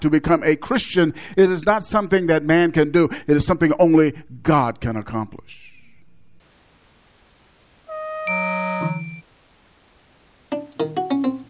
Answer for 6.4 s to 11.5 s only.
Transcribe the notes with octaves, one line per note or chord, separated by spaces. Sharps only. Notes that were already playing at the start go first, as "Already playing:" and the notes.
D#5
F#3 D7
D3 E3
D4
D#3
F#4
C#4
C4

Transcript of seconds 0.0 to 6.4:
to become a Christian, it is not something that man can do. It is something only God can accomplish.